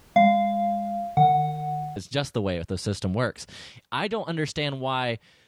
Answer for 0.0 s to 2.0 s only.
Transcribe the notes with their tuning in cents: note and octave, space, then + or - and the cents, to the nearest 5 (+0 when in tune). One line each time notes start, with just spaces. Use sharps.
G#3 -25 F5 -10
D#3 -40 F#5 +0